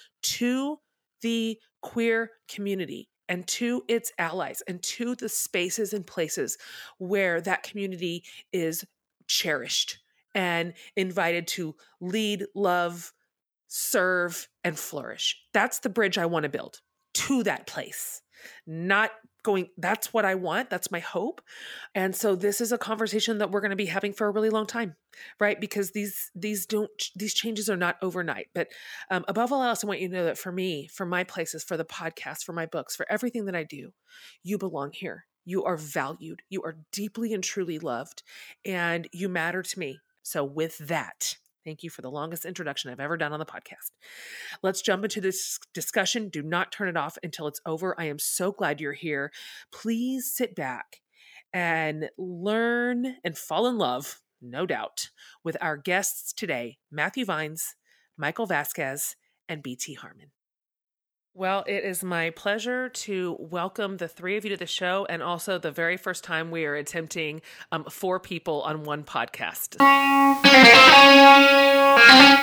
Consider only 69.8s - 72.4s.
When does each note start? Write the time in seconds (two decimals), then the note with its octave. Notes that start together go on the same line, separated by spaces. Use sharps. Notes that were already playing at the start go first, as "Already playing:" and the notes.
Already playing: C#4
70.45 C#4
70.54 C4
70.64 A#3
70.73 C4
70.88 D#4
70.92 C#4
71.96 A#3
72.09 C4
72.19 C#4